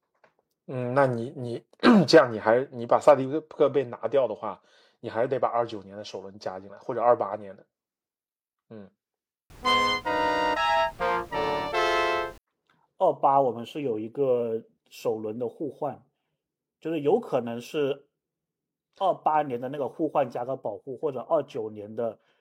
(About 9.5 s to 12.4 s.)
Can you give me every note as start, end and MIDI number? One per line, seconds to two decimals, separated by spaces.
9.64 9.95 44
9.64 9.95 59
9.64 9.95 84
10.05 10.55 42
10.05 10.55 62
10.05 10.55 63
10.05 10.55 71
10.05 10.55 77
10.05 10.55 82
10.56 10.85 76
10.56 10.85 80
10.56 10.85 82
11.00 11.19 53
11.00 11.19 58
11.32 11.67 42
11.32 11.67 45
11.32 11.67 50
11.32 11.67 69
11.32 11.67 74
11.32 11.67 82
11.73 12.28 65
11.73 12.28 66
11.73 12.28 68
11.73 12.28 69
11.73 12.28 72
11.73 12.28 76